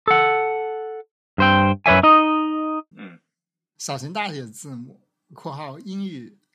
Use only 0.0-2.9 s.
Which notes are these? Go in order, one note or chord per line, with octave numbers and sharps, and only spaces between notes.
A4 F#5
G2 C5 G5
F#2 B4 C#5 E5 G#5
D#4 D#5